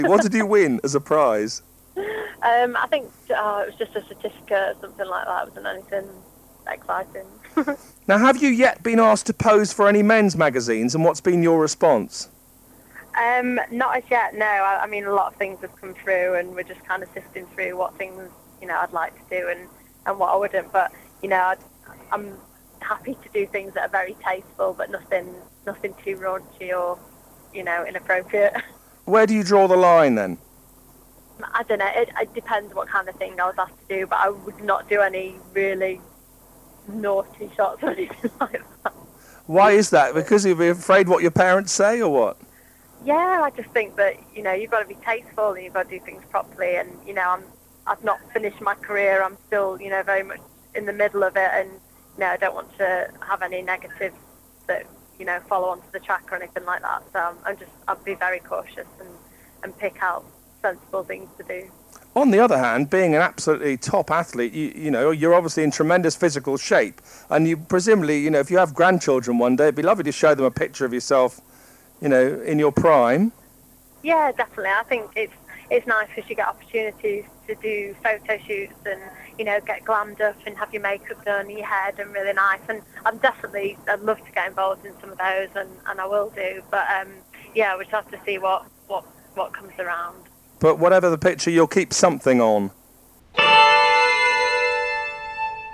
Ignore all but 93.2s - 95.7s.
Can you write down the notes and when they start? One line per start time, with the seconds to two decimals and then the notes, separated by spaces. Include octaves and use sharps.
93.39 A4 B4 D5 A5 C7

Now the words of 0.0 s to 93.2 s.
what did you win as a prize? Um, I think oh, it was just a certificate or something like that. It wasn't anything exciting. Now, have you yet been asked to pose for any men's magazines, and what's been your response? Um, not as yet, no. I, I mean, a lot of things have come through, and we're just kind of sifting through what things you know I'd like to do and, and what I wouldn't. But you know, I'd, I'm happy to do things that are very tasteful, but nothing nothing too raunchy or you know inappropriate. Where do you draw the line then? I don't know. It, it depends what kind of thing I was asked to do, but I would not do any really naughty shots or anything like that. Why is that? Because you're afraid what your parents say, or what? Yeah, I just think that you know you've got to be tasteful and you've got to do things properly. And you know, I'm I've not finished my career. I'm still you know very much in the middle of it, and know I don't want to have any negatives that you know follow onto the track or anything like that. So I'm, I'm just I'll be very cautious and and pick out sensible things to do. On the other hand, being an absolutely top athlete, you, you know, you're obviously in tremendous physical shape, and you presumably, you know, if you have grandchildren one day, it'd be lovely to show them a picture of yourself, you know, in your prime. Yeah, definitely. I think it's it's nice because you get opportunities to do photo shoots and you know get glammed up and have your makeup done, your hair done really nice. And I'm definitely I'd love to get involved in some of those, and, and I will do. But um, yeah, we just have to see what what what comes around. But whatever the picture, you'll keep something on.